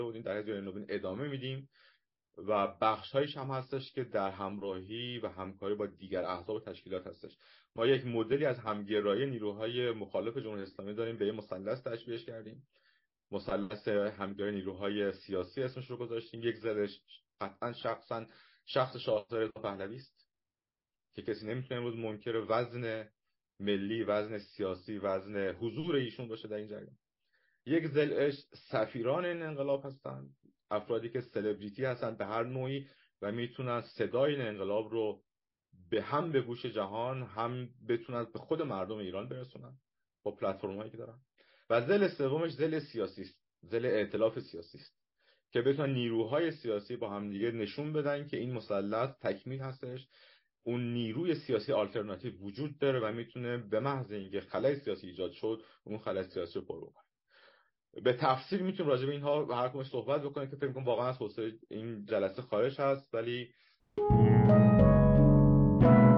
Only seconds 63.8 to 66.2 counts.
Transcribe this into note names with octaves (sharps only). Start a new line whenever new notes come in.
G#4
B1 A2
G#3 B3 D#5
F#1 B4 C#5
C#3 D4
B2 G#3 A#3 F#4 B4 E5